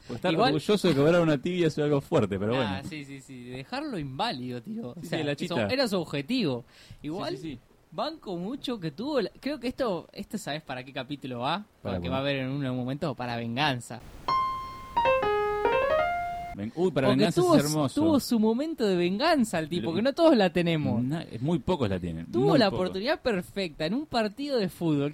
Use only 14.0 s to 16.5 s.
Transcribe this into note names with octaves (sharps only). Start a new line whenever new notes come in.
C6
A#5
C5
G#4
A#4
C5
C#5
D#5
F5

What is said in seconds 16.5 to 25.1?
Ven- Uy, para Porque venganza tuvo, es hermoso. tuvo su momento de venganza el tipo, Lo- que no todos la tenemos. Muy pocos la tienen. Tuvo la pocos. oportunidad perfecta en un partido de fútbol.